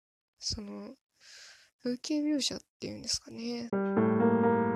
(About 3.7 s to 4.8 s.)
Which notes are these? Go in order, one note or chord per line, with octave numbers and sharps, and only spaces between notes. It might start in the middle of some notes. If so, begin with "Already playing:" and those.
G3
A2
A#3
A#3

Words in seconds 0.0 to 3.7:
その、風景描写っていうんですかね。